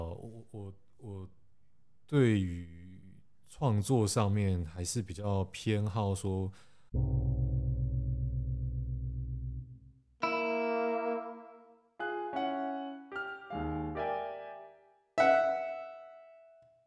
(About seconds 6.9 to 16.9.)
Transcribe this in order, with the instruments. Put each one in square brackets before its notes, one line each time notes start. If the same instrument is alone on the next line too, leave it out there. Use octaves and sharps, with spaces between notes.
[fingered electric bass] B1 G#2 C3
[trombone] A#3 [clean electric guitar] E4
[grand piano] F4 G#4 F#6
C#4 E4 F#5
G4 F6
D#2 G#3 F5
G4 A#4 D5 E5 G5 G#5
[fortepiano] E5 F#5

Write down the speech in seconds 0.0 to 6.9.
我我我对于创作上面还是比较偏好说，